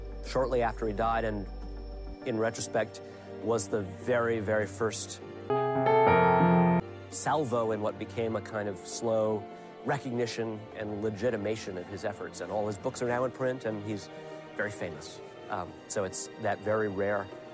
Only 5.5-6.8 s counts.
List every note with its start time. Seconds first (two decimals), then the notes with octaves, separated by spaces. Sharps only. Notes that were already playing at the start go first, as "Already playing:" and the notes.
Already playing: C3 G#4
5.75 C3
5.86 A4
6.07 F2 A#4
6.40 F3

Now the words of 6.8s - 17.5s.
salvo in what became a kind of slow recognition and legitimation of his efforts. And all his books are now in print, and he's very famous. Um, so it's that very rare